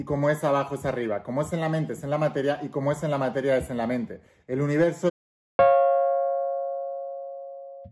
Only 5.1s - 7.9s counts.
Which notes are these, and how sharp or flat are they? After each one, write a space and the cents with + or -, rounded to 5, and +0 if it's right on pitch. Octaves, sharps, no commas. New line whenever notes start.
C#5 -20 F5 +0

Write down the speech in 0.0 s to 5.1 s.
como es abajo es arriba. Como es en la mente es en la materia y como es en la materia es en la mente. El universo